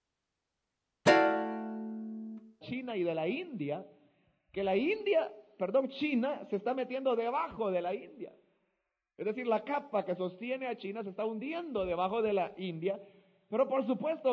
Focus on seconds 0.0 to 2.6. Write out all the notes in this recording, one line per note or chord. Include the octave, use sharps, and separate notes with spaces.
A3 E4 F#4 D5 F5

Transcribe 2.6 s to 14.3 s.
China y de la India, que la India, perdón, China se está metiendo debajo de la India. Es decir, la capa que sostiene a China se está hundiendo debajo de la India pero por supuesto